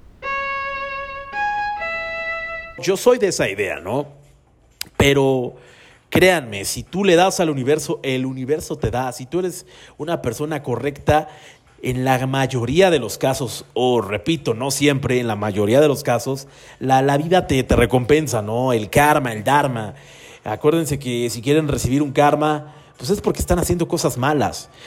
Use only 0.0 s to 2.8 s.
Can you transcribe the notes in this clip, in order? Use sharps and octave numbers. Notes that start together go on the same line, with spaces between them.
C#5
G#5
E5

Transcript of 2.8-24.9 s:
Yo soy de esa idea, ¿no? Pero Créanme, si tú le das al universo, el universo te da. Si tú eres una persona correcta, en la mayoría de los casos, o repito, no siempre, en la mayoría de los casos, la, la vida te, te recompensa, ¿no? El karma, el dharma. Acuérdense que si quieren recibir un karma, pues es porque están haciendo cosas malas.